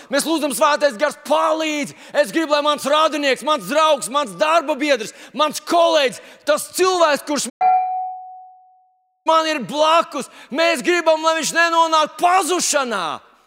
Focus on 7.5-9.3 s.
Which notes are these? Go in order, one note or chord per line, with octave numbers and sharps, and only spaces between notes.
F#5 G#5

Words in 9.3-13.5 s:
man ir blakus, mēs gribam, lai viņš nenonāk pazušanā.